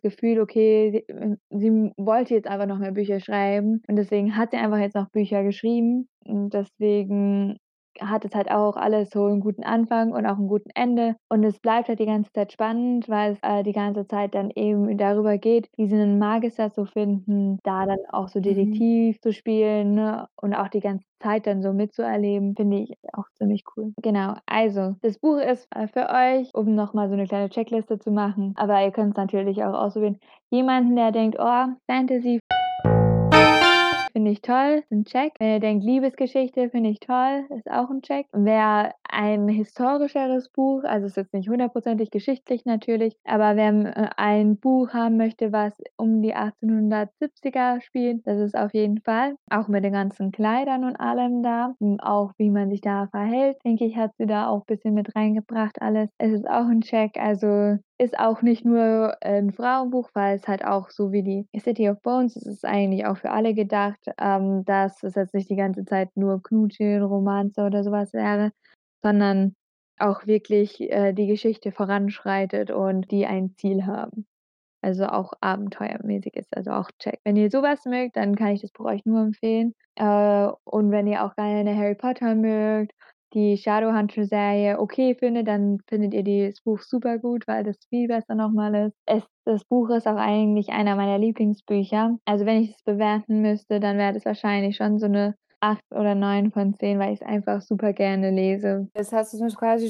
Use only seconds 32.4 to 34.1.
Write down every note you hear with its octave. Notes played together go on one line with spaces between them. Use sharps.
F#5
A1
D#4 A4 G5 D#7
F4 F6 A6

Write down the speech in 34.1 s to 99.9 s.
finde ich toll, ist ein Check. Wenn ihr denkt, Liebesgeschichte finde ich toll, ist auch ein Check. Wer ein historischeres Buch, also es ist jetzt nicht hundertprozentig geschichtlich natürlich, aber wer äh, ein Buch haben möchte, was um die 1870er spielt, das ist auf jeden Fall. Auch mit den ganzen Kleidern und allem da. Auch wie man sich da verhält, denke ich, hat sie da auch ein bisschen mit reingebracht alles. Es ist auch ein Check, also ist auch nicht nur ein Frauenbuch, weil es halt auch so wie die City of Bones, es ist eigentlich auch für alle gedacht, ähm, dass es jetzt nicht die ganze Zeit nur Knutsche, Romanze oder sowas wäre, sondern auch wirklich äh, die Geschichte voranschreitet und die ein Ziel haben. Also auch abenteuermäßig ist, also auch check. Wenn ihr sowas mögt, dann kann ich das Buch euch nur empfehlen. Äh, und wenn ihr auch gerne Harry Potter mögt, die Shadowhunter-Serie okay findet, dann findet ihr das Buch super gut, weil das viel besser nochmal ist. Es, das Buch ist auch eigentlich einer meiner Lieblingsbücher. Also wenn ich es bewerten müsste, dann wäre das wahrscheinlich schon so eine 8 oder 9 von 10, weil ich es einfach super gerne lese. Jetzt hast du es mir quasi